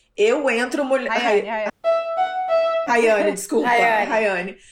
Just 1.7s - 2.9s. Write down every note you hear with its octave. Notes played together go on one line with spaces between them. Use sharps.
E5
F#5
E5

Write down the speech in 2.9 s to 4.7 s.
Rayane, desculpa. Rayane. Rayane.